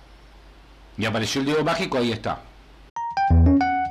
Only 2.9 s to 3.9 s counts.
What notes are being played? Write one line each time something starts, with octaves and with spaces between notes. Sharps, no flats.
A#5
G5
E2
C#4
F#5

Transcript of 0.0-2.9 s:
Y apareció el dedo mágico, ahí está.